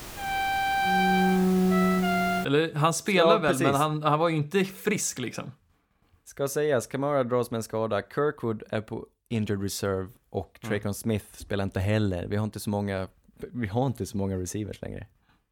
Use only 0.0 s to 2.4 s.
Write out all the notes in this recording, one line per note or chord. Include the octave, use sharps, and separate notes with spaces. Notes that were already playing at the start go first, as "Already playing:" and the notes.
G5
F#3
E5
F5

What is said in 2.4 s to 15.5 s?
Eller han spelar Ja, väl, precis. men han, han var ju inte frisk liksom. Ska sägas, Kamara dras med en skada. Kirkwood är på injured reserve och Mm. Traycon Smith spelar inte heller. Vi har inte så många, vi har inte så många receivers längre.